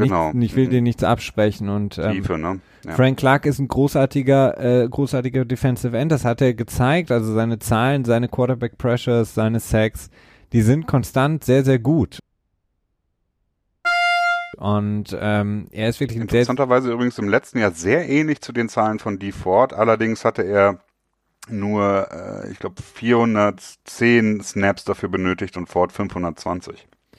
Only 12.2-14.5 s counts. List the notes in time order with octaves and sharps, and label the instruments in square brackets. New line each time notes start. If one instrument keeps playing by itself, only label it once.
[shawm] F5